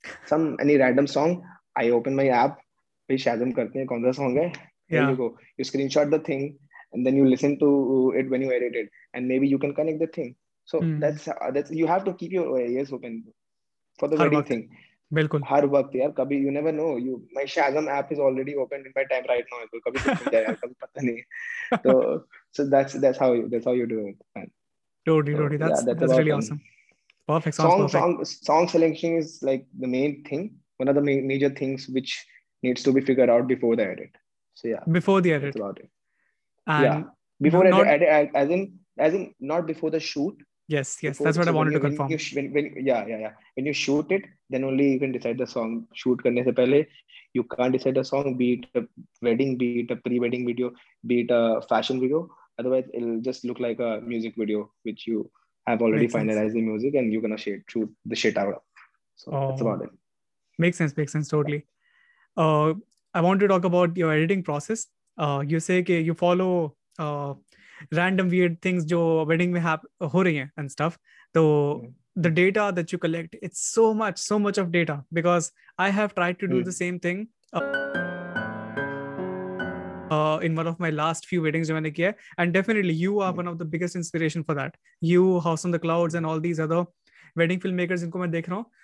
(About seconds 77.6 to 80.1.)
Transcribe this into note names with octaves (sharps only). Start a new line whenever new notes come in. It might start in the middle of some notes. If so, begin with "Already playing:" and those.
Already playing: G#3 C#4 F6
F#6
F3 G6
A2 F#6
C#3 G6
F#3
F2 F#6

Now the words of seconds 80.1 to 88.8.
in one of my last few weddings जो मैंने किया and definitely you are one of the biggest inspiration for that you house on the clouds and all these other wedding film maker जिनको मैं देख रहा हूँ